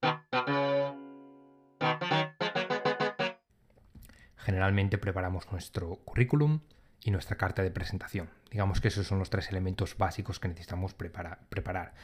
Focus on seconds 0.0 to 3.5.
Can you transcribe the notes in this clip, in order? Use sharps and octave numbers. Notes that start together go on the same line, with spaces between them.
B2 D#3
B2
C#3
B2 D#3
F3
D#3 F#3
F3 G#3
F#3 A#3
G#3 B3
G#3 B3
G#3 B3
F#3 A#3